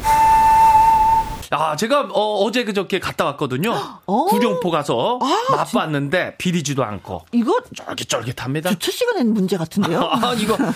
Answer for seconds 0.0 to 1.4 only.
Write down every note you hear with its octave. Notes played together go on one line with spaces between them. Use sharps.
A5